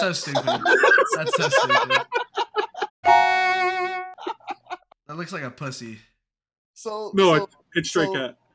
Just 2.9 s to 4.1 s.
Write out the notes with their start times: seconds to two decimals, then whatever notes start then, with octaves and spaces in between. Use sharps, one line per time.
3.06 F#4 F5 G#5 A#5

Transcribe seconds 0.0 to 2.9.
so stupid. That's so stupid.